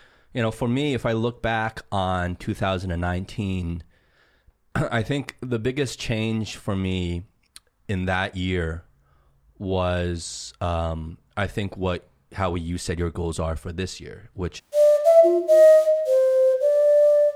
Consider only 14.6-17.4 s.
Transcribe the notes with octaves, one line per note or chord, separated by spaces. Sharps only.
D5
E5
F4
D#5
C5
D5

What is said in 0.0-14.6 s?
you know, for me, if I look back on 2019, I think the biggest change for me in that year was, um, I think what how you said your goals are for this year, which